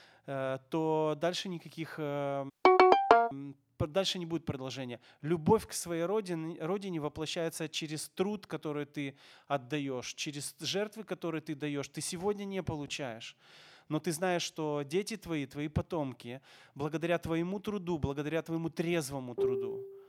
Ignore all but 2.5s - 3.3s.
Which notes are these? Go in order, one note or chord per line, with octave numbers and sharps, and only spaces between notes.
F#4
F#4
G5
A#3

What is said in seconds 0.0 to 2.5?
э, то дальше никаких